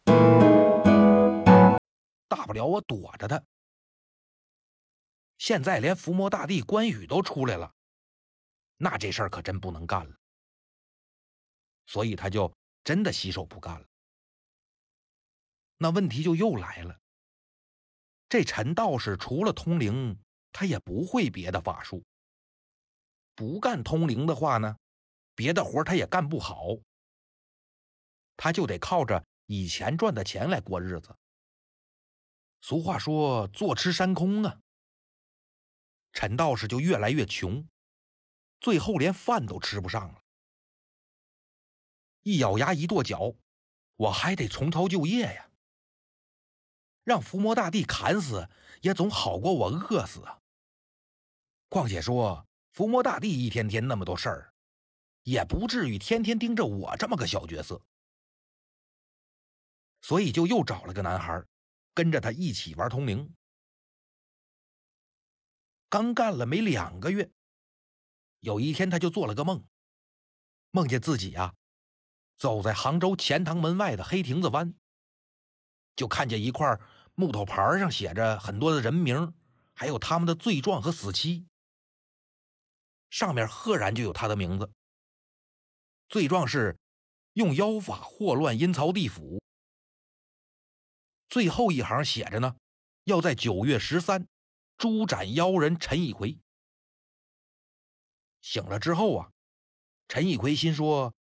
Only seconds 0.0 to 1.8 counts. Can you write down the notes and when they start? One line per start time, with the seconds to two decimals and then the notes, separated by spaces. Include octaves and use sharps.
0.07 A#2 E3 A3 E4
0.40 A3 D#4 G#4
0.84 G#3 B3 E4 D5
1.46 A2 F#3 B3 F#5 G#5 A5